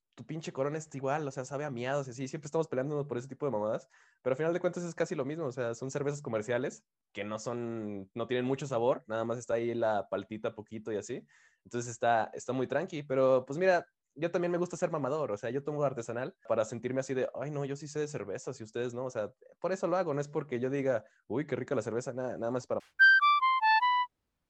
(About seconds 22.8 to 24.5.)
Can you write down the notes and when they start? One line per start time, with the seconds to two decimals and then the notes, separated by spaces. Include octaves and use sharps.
23.00 G6
23.21 D6
23.41 C6
23.61 A5
23.81 B5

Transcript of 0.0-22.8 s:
tu pinche corona está igual, o sea, sabe a miados y así, siempre estamos peleándonos por ese tipo de mamadas, pero al final de cuentas es casi lo mismo, o sea, son cervezas comerciales que no son, no tienen mucho sabor, nada más está ahí la paltita poquito y así, entonces está, está muy tranqui, pero pues mira, yo también me gusta ser mamador, o sea, yo tomo artesanal para sentirme así de, ay, no, yo sí sé de cerveza, y ustedes no, o sea, por eso lo hago, no es porque yo diga, uy, qué rica la cerveza, nada, nada más para